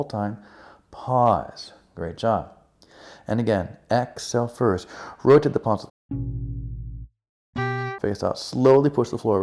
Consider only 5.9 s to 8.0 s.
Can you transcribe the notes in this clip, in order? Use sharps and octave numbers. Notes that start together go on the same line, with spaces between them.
A1 B2 C#4
B2 B3 G4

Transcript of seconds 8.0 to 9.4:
the face out. Slowly push the floor.